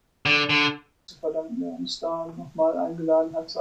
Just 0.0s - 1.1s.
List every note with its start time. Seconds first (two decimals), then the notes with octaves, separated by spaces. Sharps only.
0.26 D3
0.49 D3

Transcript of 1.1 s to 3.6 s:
zu verdanken, der uns da nochmal eingeladen hat zu